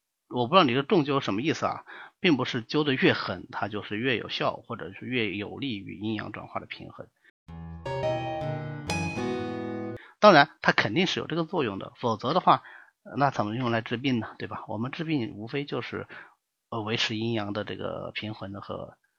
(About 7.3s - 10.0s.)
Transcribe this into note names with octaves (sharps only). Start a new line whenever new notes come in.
E2
C3 G4 C#5 A#5
D#2 B2 E4 D#5 G5
A#2 D3
F#2 E3 A4 G#5
A2 G#3 B3 F#4